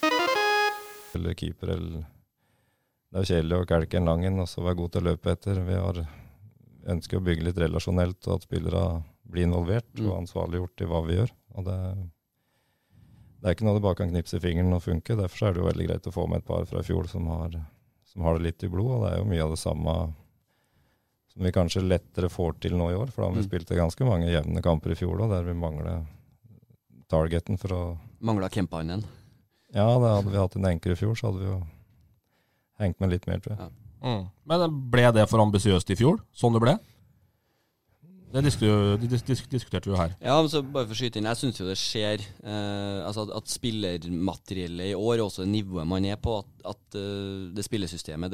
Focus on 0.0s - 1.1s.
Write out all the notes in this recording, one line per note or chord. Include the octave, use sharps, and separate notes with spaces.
D#4
B4
F4
C5
G#4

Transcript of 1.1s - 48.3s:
eller keeper eller Det er jo kjedelig å kelke en lang en og så være god til å løpe etter. Vi har ønsker å bygge litt relasjonelt, og at spillere blir involvert Mm. og ansvarliggjort i hva vi gjør. Og det det er ikke noe du bare kan knipse i fingeren og funke. Derfor er det jo veldig greit å få med et par fra i fjor som har, som har det litt i blod. Og det er jo mye av det samme som vi kanskje lettere får til nå i år. For da har vi Mm. spilt ganske mange jevne kamper i fjor da, der vi mangler targeten for å Mangla Kempainen. Ja, det hadde vi hatt en enker i fjor, så hadde vi jo hengt med litt mer, tror jeg. Mm. Men ble det for ambisiøst i fjor, sånn det ble? Det diskuterte, dis, dis, diskuterte vi jo her. Ja, men så bare for å skyte inn, jeg syns jo det skjer eh, altså at, at spillermateriellet i år, også nivået man er på, at, at eh, det spillesystemet